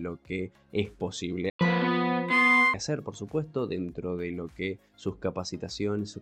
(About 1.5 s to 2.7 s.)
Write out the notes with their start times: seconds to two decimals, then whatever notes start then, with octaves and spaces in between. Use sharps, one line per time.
1.61 F3 A#3 B4 B5
1.82 B3
2.30 B3 C6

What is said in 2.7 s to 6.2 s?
hacer, por supuesto, dentro de lo que sus capacitaciones, sus